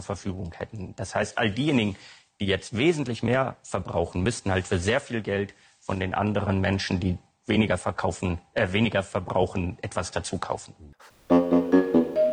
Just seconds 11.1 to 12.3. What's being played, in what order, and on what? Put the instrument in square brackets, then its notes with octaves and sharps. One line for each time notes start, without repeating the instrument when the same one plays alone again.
[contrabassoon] F2 [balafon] C5
[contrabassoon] F2 [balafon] B4
[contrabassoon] F#2 [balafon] A#4
[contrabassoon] E2 [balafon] B4
[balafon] D#5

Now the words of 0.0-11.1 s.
Verfügung hätten. Das heißt, all diejenigen, die jetzt wesentlich mehr verbrauchen, müssten halt für sehr viel Geld von den anderen Menschen, die weniger verkaufen, äh, weniger verbrauchen, etwas dazu kaufen.